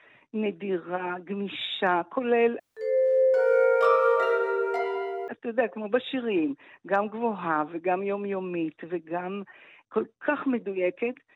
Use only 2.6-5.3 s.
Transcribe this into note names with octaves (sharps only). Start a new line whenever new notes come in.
A4 C5
A#4 F#5
D#5 D6 E6
G4 E5 F6
F5 B5